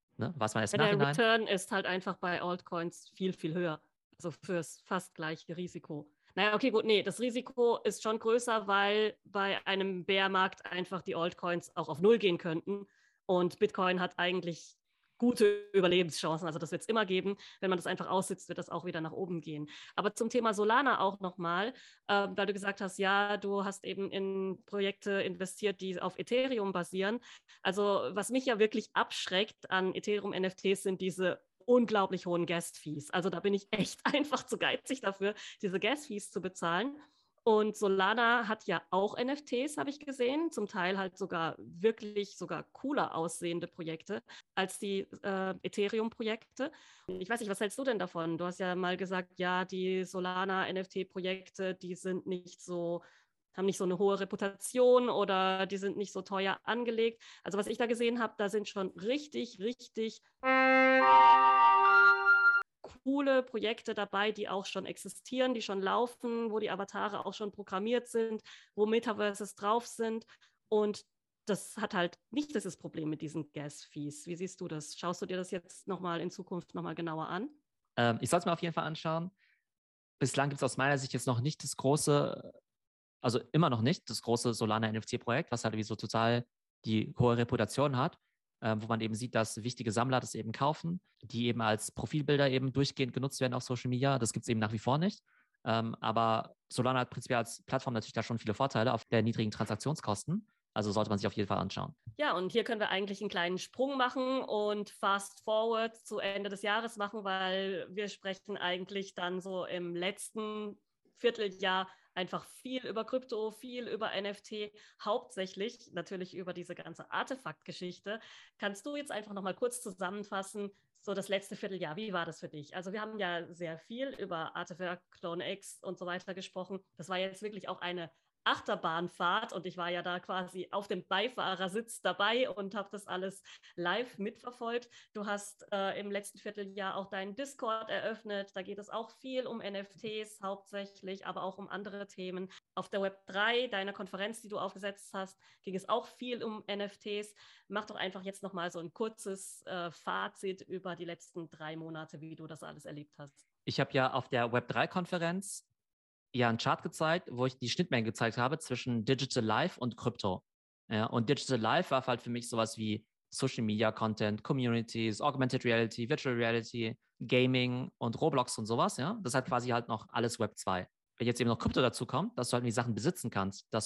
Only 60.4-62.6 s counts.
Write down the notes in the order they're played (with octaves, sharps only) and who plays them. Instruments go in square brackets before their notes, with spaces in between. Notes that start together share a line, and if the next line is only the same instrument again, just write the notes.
[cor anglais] C4
[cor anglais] G4 [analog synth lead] A#5
[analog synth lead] F6